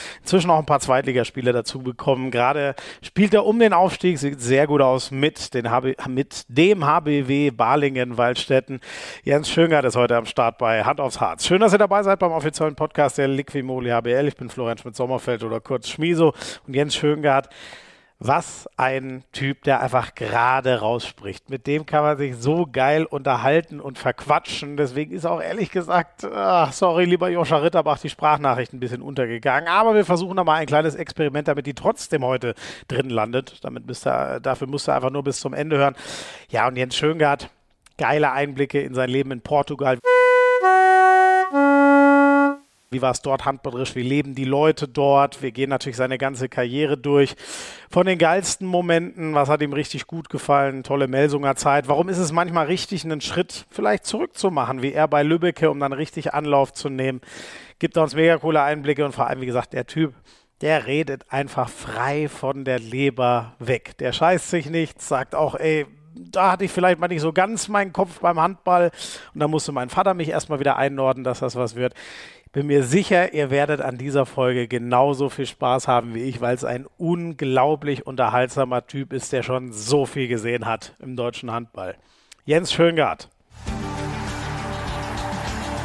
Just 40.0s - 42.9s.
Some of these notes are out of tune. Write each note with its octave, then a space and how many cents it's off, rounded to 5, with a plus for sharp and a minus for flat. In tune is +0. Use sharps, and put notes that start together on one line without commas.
B4 +20
F#4 +25
C#4 +30